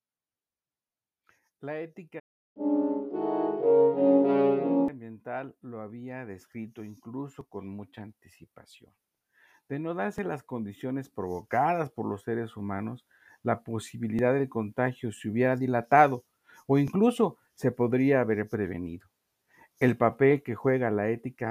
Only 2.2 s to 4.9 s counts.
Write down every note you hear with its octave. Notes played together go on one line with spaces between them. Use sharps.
G2 G#3 C#4 D4
D#3 G#3 D#4 E4 F#4 A4
C#3 A#4
D2 C#3 F#3 C#4
C#3 G3
E2 G2 F3 A#3 C#4